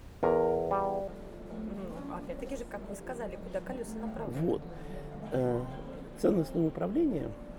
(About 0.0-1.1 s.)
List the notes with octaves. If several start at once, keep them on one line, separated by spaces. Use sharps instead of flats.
E2 A#4
G3